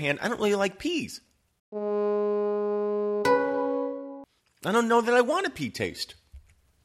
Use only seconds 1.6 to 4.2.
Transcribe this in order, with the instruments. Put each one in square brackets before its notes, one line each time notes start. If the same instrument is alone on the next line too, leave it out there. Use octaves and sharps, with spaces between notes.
[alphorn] G#3
[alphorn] C#4 [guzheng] B4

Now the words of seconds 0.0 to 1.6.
hand, I don't really like peas.